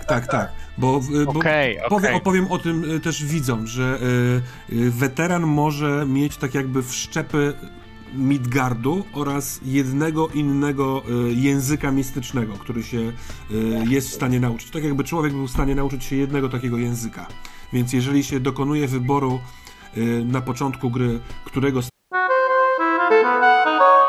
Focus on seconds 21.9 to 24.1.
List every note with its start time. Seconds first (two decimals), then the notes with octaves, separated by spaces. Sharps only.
22.13 F#4
22.29 C5
22.49 C5
22.79 E4
22.98 F4
23.10 A4
23.23 B3
23.41 F#5
23.65 D#4
23.80 C#5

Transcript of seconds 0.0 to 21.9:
tak, tak. Bo, y, bo Okej, powie, okej. opowiem o tym y, też widzom, że y, y, weteran może mieć tak jakby wszczepy Midgardu oraz jednego innego y, języka mistycznego, który się y, jest w stanie nauczyć. Tak jakby człowiek był w stanie nauczyć się jednego takiego języka. Więc jeżeli się dokonuje wyboru na początku gry, którego z